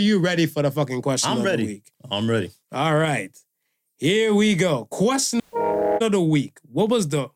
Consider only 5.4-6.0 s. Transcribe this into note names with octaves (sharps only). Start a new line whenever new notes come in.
G#2 E3 G#3 A#4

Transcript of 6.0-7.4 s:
of the week. What was the